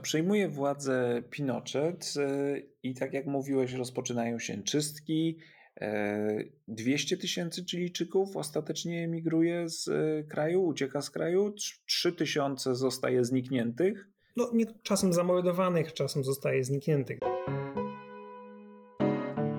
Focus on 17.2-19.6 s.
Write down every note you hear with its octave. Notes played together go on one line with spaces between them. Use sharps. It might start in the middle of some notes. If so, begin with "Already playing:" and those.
F#4 B4 C5
C#3
G#3 B4
C#3 G#3 B3 D4 D#4 F#4
A2 D3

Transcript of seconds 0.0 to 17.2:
Przejmuje władzę Pinochet e, i tak jak mówiłeś, rozpoczynają się czystki. 200 e, tysięcy Chilijczyków ostatecznie emigruje z e, kraju, ucieka z kraju, 3 tysiące zostaje znikniętych no, nie, czasem zamordowanych, czasem zostaje znikniętych.